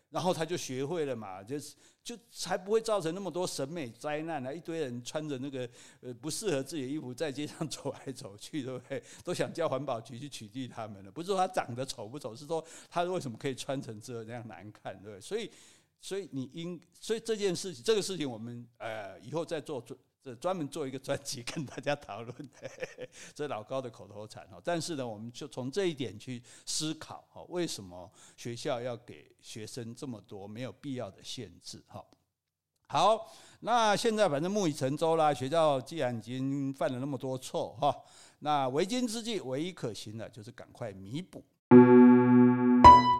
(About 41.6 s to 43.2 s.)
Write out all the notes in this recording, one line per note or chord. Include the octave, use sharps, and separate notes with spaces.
B2
B5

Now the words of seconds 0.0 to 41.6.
然后他就学会了嘛，就是就才不会造成那么多审美灾难啊！一堆人穿着那个呃不适合自己的衣服在街上走来走去，对不对？都想叫环保局去取缔他们了。不是说他长得丑不丑，是说他为什么可以穿成这样难看，对不对？所以，所以你应，所以这件事情，这个事情我们呃以后再做做。这专门做一个专辑跟大家讨论，这老高的口头禅哈。但是呢，我们就从这一点去思考哈，为什么学校要给学生这么多没有必要的限制哈？好，那现在反正木已成舟啦，学校既然已经犯了那么多错哈，那为今之计，唯一可行的就是赶快弥补